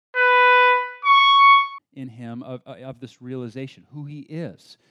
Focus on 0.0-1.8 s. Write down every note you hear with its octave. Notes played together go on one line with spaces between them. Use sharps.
B4
C#6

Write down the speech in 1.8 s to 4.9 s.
in him of, of this realization, who he is.